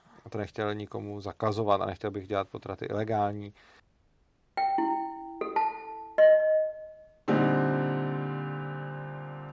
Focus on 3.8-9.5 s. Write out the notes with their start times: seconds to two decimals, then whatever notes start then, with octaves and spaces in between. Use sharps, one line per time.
4.57 G5
4.78 E4
5.41 A4
5.56 A5
6.18 D#5
7.28 A#2 D3 G3 C4 D#4